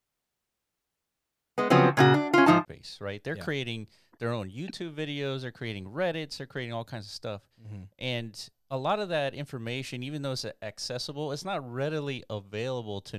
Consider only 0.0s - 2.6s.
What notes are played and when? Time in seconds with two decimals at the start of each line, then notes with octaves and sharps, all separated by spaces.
1.58 G#3 B3
1.70 C#3 F3 F#3 B3 C4
1.97 A#2 C#3 F#4
2.14 D4
2.33 C#4 F4
2.46 G#2 F3 D#4 A5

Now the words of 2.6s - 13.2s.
base, right? They're yeah. creating their own YouTube videos, they're creating Reddits, they're creating all kinds of stuff. Mm-hmm. And a lot of that information, even though it's accessible, it's not readily available to